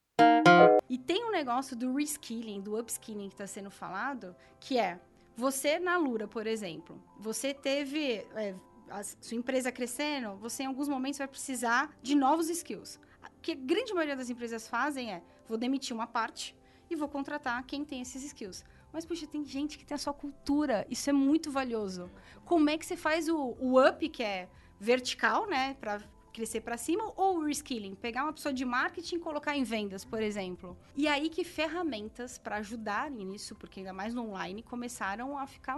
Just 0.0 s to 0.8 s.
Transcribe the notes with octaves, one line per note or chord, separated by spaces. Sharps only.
A#3 D#4
F3
G#4 B4 D#5 F#5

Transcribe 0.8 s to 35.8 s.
E tem um negócio do reskilling, do upskilling que está sendo falado, que é você na Lura, por exemplo, você teve é, a sua empresa crescendo, você em alguns momentos vai precisar de novos skills. O que a grande maioria das empresas fazem é, vou demitir uma parte e vou contratar quem tem esses skills. Mas, puxa, tem gente que tem a sua cultura, isso é muito valioso. Como é que você faz o, o up, que é vertical, né, crescer para cima, ou reskilling, pegar uma pessoa de marketing e colocar em vendas, por exemplo. E aí que ferramentas para ajudarem nisso, porque ainda mais no online, começaram a ficar